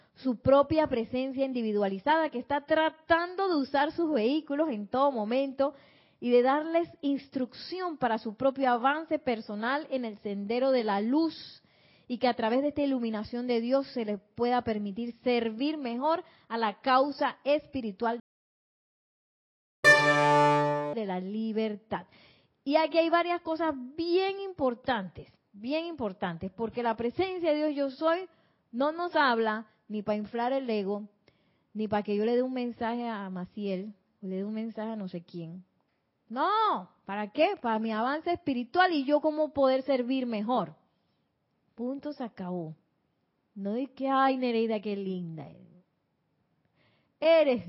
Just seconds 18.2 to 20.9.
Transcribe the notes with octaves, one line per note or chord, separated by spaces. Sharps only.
D3 D5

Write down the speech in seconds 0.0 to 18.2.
su propia presencia individualizada que está tratando de usar sus vehículos en todo momento y de darles instrucción para su propio avance personal en el sendero de la luz y que a través de esta iluminación de Dios se les pueda permitir servir mejor a la causa espiritual